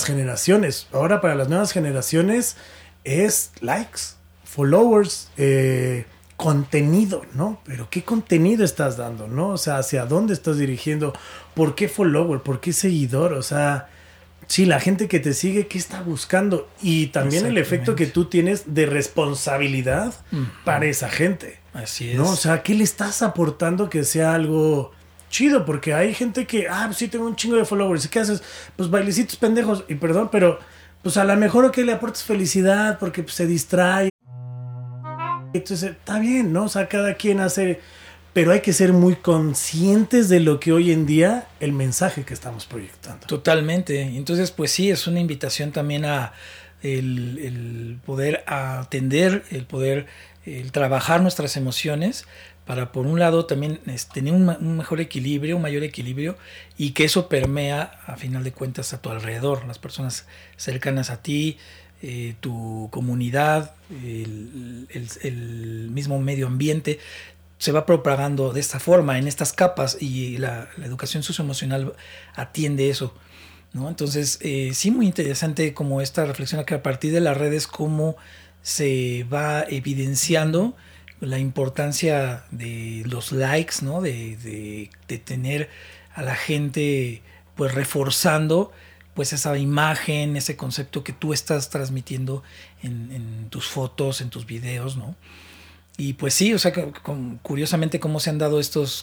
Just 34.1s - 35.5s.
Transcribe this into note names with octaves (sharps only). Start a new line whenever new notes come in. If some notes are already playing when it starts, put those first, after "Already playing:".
B2
C3 D#4
E4
F4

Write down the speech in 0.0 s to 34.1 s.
generaciones. Ahora para las nuevas generaciones es likes, followers, eh, contenido, ¿no? Pero ¿qué contenido estás dando, no? O sea, ¿hacia dónde estás dirigiendo? ¿Por qué follower? ¿Por qué seguidor? O sea, sí, la gente que te sigue, ¿qué está buscando? Y también el efecto que tú tienes de responsabilidad para esa gente. Así es. ¿No? O sea, ¿qué le estás aportando que sea algo chido? Porque hay gente que, ah, sí, tengo un chingo de followers. ¿Y qué haces? Pues bailecitos pendejos. Y perdón, pero pues a lo mejor que le aportes felicidad porque pues, se distrae.